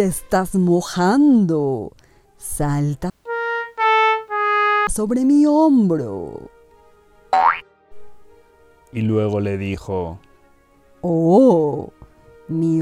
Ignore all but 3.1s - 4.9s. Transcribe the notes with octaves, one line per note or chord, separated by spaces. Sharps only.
A#4
A4
G#4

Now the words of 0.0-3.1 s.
estás mojando. Salta